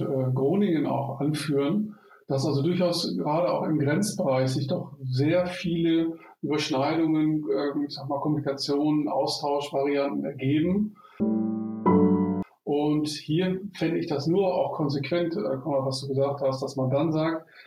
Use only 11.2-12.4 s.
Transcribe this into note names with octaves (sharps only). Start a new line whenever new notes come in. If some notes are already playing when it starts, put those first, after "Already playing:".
Already playing: A2 G3
G2 F#3 A3 B5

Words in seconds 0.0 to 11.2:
äh, Groningen auch anführen, dass also durchaus gerade auch im Grenzbereich sich doch sehr viele Überschneidungen, äh, ich sag mal Kommunikation, Austauschvarianten ergeben